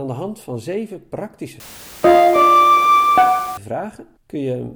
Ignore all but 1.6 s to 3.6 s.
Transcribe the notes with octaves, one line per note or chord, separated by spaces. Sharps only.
F4 D#5 F5
D5 D6
F#5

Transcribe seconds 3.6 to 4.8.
vragen kun je